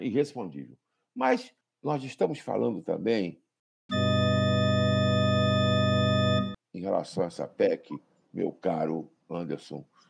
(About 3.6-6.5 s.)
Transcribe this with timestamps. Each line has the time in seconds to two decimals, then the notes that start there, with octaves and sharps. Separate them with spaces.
3.92 G2 B2 D#5 A6